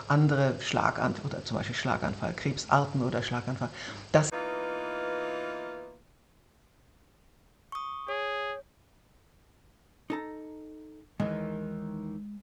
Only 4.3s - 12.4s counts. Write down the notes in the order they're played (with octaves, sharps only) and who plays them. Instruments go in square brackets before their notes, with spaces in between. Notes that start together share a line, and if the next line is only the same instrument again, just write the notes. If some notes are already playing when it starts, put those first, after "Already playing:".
[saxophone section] E3 A#3 B3 D#4 F4
[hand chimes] C#6 D#6
[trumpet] G#4 [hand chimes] C#5
[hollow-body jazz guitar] D#4 A4 A#5
[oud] D#2 D#3 E3 [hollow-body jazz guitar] G#3